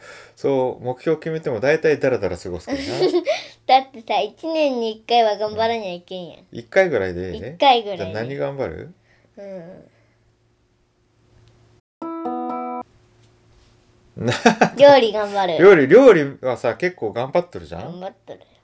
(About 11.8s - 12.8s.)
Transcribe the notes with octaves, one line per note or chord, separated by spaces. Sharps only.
E4
B3
E4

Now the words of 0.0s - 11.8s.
そう目標決めても大体ダラダラ過ごすけどなだってさ、一年に一回は頑張らにゃいけんやん。一回ぐらいでええ一回ぐらいじゃあ何頑張る？うん。